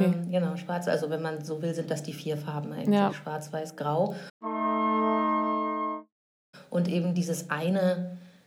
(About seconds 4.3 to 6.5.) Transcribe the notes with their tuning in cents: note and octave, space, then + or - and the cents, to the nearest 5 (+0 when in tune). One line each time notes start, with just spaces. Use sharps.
A3 +0 D#4 +0 C6 +45